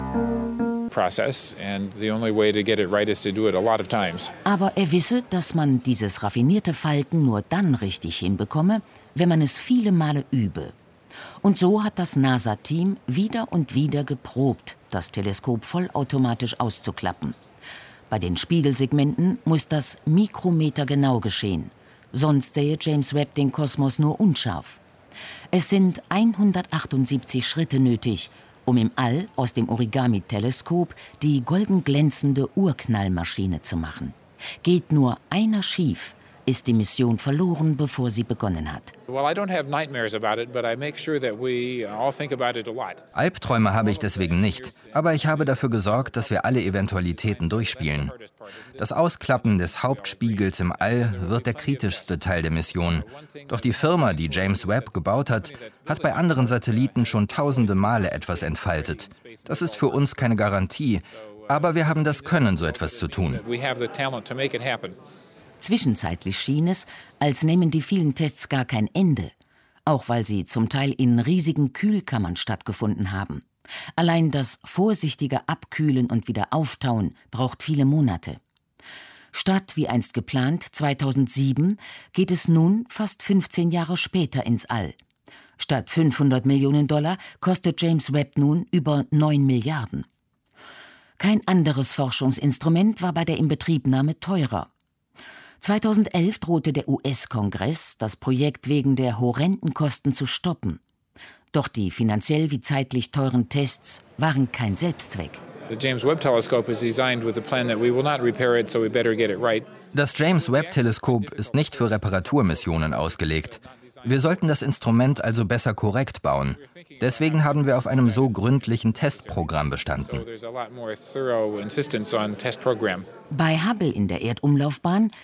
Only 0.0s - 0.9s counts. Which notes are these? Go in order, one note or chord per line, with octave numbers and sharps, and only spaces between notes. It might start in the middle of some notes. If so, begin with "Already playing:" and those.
Already playing: C2
A#3
A#3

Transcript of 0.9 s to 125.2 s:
process and the only way to get it right is to do it a lot of times. Aber er wisse, dass man dieses raffinierte Falten nur dann richtig hinbekomme, wenn man es viele Male übe. Und so hat das NASA-Team wieder und wieder geprobt, das Teleskop vollautomatisch auszuklappen. Bei den Spiegelsegmenten muss das mikrometergenau geschehen sonst sähe James Webb den Kosmos nur unscharf. Es sind 178 Schritte nötig, um im All aus dem Origami-Teleskop die golden glänzende Urknallmaschine zu machen. Geht nur einer schief, ist die Mission verloren, bevor sie begonnen hat. Albträume habe ich deswegen nicht, aber ich habe dafür gesorgt, dass wir alle Eventualitäten durchspielen. Das Ausklappen des Hauptspiegels im All wird der kritischste Teil der Mission. Doch die Firma, die James Webb gebaut hat, hat bei anderen Satelliten schon tausende Male etwas entfaltet. Das ist für uns keine Garantie, aber wir haben das Können, so etwas zu tun. Zwischenzeitlich schien es, als nähmen die vielen Tests gar kein Ende, auch weil sie zum Teil in riesigen Kühlkammern stattgefunden haben. Allein das vorsichtige Abkühlen und wieder Auftauen braucht viele Monate. Statt wie einst geplant 2007 geht es nun fast 15 Jahre später ins All. Statt 500 Millionen Dollar kostet James Webb nun über 9 Milliarden. Kein anderes Forschungsinstrument war bei der Inbetriebnahme teurer. 2011 drohte der US-Kongress, das Projekt wegen der horrenden Kosten zu stoppen. Doch die finanziell wie zeitlich teuren Tests waren kein Selbstzweck. Das James Webb-Teleskop ist nicht für Reparaturmissionen ausgelegt. Wir sollten das Instrument also besser korrekt bauen. Deswegen haben wir auf einem so gründlichen Testprogramm bestanden. Bei Hubble in der Erdumlaufbahn